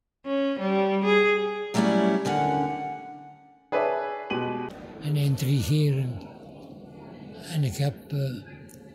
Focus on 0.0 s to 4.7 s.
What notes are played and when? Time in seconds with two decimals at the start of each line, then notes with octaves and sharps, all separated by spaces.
0.25 C#4
0.59 G3
1.05 G#4
1.74 F#3 G3 A3 C#4 E4 D5
2.25 D#2 D3 C#4 F#5
3.72 G#4 B4 C#5 D5 E5 A5
4.30 B2 G#3 G4 D#7 F#7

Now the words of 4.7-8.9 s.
en intrigerend. En ik heb uh,